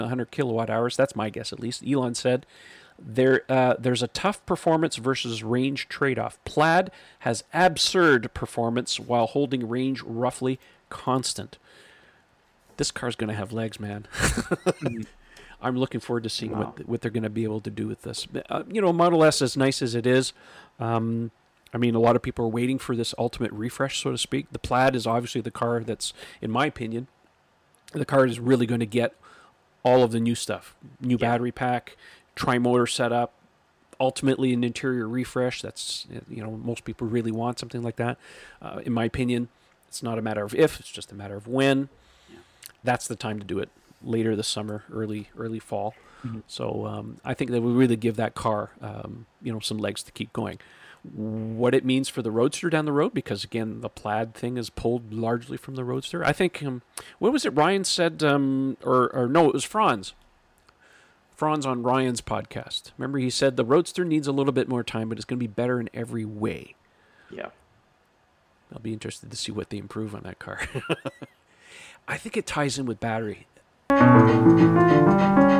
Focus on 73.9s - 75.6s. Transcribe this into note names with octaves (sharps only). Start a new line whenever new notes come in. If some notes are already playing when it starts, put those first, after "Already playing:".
Already playing: C#4
B2
A2
A2
E3
E3
F4
D3
G3
G3
C#4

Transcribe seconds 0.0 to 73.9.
100 kilowatt hours. That's my guess, at least. Elon said there uh, there's a tough performance versus range trade-off. Plaid has absurd performance while holding range roughly constant. This car's going to have legs, man. I'm looking forward to seeing Wow. what what they're going to be able to do with this. Uh, you know, Model S, as nice as it is, um, I mean, a lot of people are waiting for this ultimate refresh, so to speak. The Plaid is obviously the car that's, in my opinion, the car is really going to get all of the new stuff: new Yeah. battery pack, tri-motor setup, ultimately an interior refresh. That's you know most people really want something like that. Uh, in my opinion, it's not a matter of if; it's just a matter of when. Yeah. That's the time to do it. Later this summer, early early fall. Mhm. So um, I think that would really give that car um, you know some legs to keep going. What it means for the Roadster down the road, because again, the Plaid thing is pulled largely from the Roadster. I think um, what was it Ryan said, um, or or no, it was Franz. Franz on Ryan's podcast. Remember, he said the Roadster needs a little bit more time, but it's going to be better in every way. yeah I'll be interested to see what they improve on that car. I think it ties in with battery,